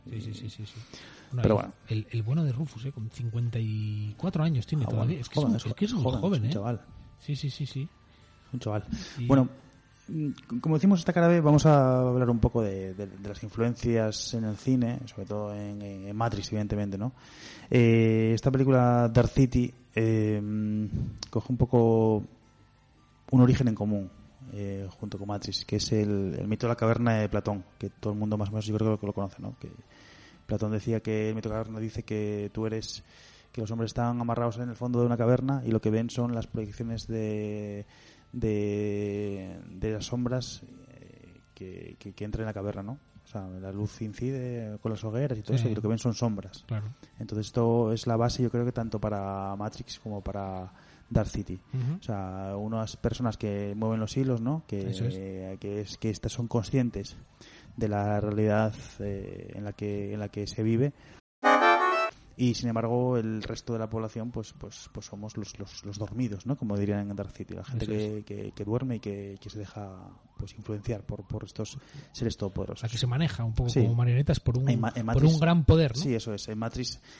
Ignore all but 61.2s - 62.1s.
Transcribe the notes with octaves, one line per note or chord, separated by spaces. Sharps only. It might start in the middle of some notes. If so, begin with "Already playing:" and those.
C4 D4 G#4 D#5 F#5
F4 A4 D5 G5
F#4
E5 E6